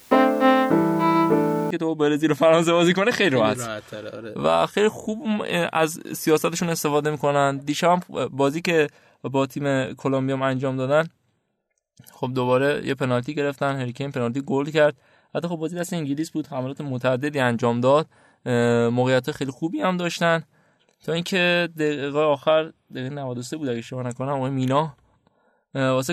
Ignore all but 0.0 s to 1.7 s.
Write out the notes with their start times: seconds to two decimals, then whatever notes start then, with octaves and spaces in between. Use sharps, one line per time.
0.11 A3 C4 D4 C5 E5
0.41 C4
0.70 E3 G3 E4 A4
1.00 E4
1.30 E3 A3 D4 A4 D5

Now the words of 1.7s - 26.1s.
که تو برزیل و فرانسه بازی کنه خیلی راحت. آره. و خیلی خوب از سیاستشون استفاده می‌کنن. دیشب بازی که با تیم کلمبیا انجام دادن خب دوباره یه پنالتی گرفتن. هریکین پنالتی گل کرد. حتی خب بازی دست انگلیس بود. حملات متعددی انجام داد. موقعیت خیلی خوبی هم داشتن. تا اینکه دقیقه آخر دقیقه 93 بود اگه اشتباه نکنم اون مینا. واسه